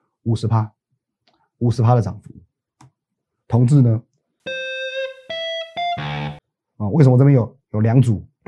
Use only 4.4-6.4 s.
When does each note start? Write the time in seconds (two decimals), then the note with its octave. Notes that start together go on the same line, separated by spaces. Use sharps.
4.47 C5
5.30 E5
5.77 F5
5.98 D2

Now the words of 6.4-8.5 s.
啊，为什么这边有有两组？